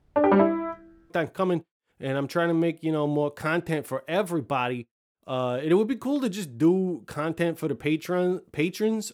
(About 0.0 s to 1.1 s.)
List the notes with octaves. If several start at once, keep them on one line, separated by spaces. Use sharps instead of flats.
D4
G4
G3
E4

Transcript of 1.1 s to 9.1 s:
time coming and I'm trying to make, you know, more content for everybody. Uh, it would be cool to just do content for the patron patrons.